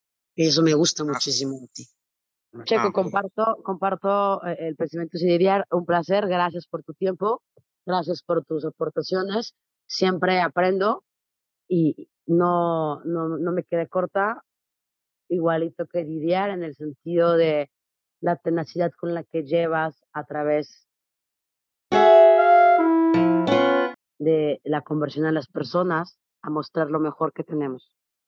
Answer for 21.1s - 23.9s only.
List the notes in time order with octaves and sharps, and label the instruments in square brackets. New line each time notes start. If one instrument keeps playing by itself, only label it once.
[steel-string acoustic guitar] F#4 G#4 E5
[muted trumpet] F5
E4
[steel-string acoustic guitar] F3
[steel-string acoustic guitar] B3 F4 [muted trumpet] C#4